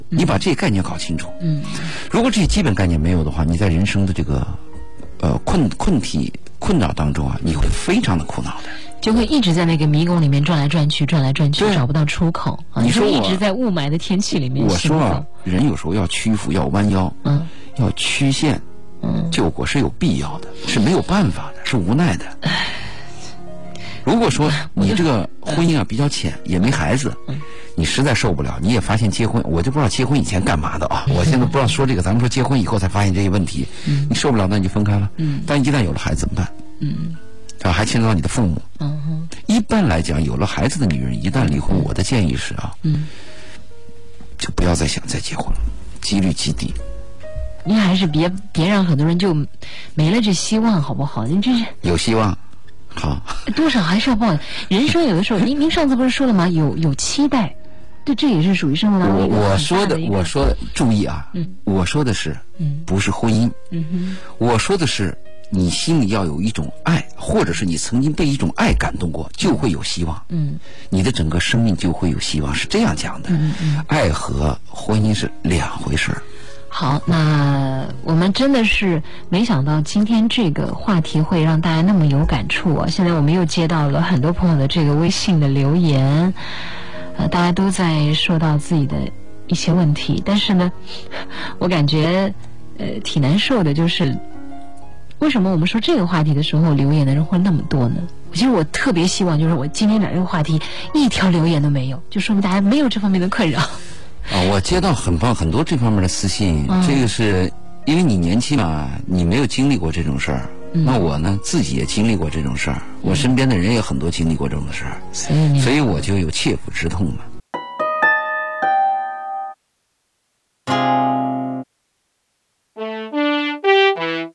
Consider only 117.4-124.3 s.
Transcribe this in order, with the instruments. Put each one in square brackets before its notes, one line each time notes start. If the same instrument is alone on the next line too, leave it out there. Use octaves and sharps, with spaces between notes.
[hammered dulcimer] B5
D#5
A5
G5
[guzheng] C3 G#3 D4 F4 G#4
[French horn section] A3
D4
G4
E3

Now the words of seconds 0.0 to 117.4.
你把这些概念搞清楚。嗯如果这些基本概念没有的话，你在人生的这个呃困困题困扰当中啊，你会非常的苦恼的。就会一直在那个迷宫里面转来转去，转来转去，对找不到出口啊！你说一直在雾霾的天气里面我说啊。，人有时候要屈服，要弯腰，嗯要曲线，嗯救国是有必要的，是没有办法的，是无奈的。如果说你这个婚姻啊比较浅，也没孩子，你实在受不了，你也发现结婚，我就不知道结婚以前干嘛的啊！我现在不知道说这个，咱们说结婚以后才发现这些问题，你受不了那你就分开了。但一旦有了孩子怎么办？嗯啊，还牵扯到你的父母。嗯哼一般来讲，有了孩子的女人一旦离婚，我的建议是啊，嗯，就不要再想再结婚了，几率极低。您还是别别让很多人就没了这希望，好不好？您这是有希望，好。多少还是要抱。人生有的时候，您您上次不是说了吗？有有期待，对，这也是属于生活当中我我说的我说的，注意啊，嗯我说的是，嗯不是婚姻，嗯哼我说的是你心里要有一种爱，或者是你曾经被一种爱感动过，就会有希望，嗯你的整个生命就会有希望，是这样讲的。嗯嗯。爱和婚姻是两回事儿。好，那我们真的是没想到今天这个话题会让大家那么有感触啊！现在我们又接到了很多朋友的这个微信的留言，呃，大家都在说到自己的一些问题，但是呢，我感觉呃挺难受的，就是为什么我们说这个话题的时候留言的人会那么多呢？其实我特别希望，就是我今天讲这个话题一条留言都没有，就说明大家没有这方面的困扰。啊，我接到很棒很多这方面的私信，嗯这个是因为你年轻嘛，你没有经历过这种事儿。嗯那我呢，自己也经历过这种事儿，我身边的人也很多经历过这种事儿，所以所以我就有切肤之痛嘛。